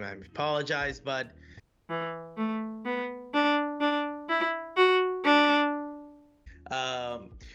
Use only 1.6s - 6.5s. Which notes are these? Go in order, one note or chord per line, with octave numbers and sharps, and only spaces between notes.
E3
A3
B3
D4
D4
E4
F#4
D4